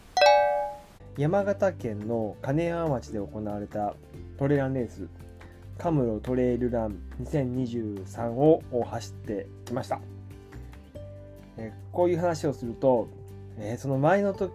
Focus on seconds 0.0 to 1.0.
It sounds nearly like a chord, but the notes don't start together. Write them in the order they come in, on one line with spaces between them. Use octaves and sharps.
F#5 D5 G#5